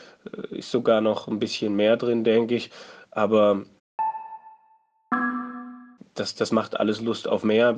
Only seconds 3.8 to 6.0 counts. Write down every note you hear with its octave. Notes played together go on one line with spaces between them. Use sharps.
A5
B3 D6 E6 G#6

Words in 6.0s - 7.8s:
das, das macht alles Lust auf mehr.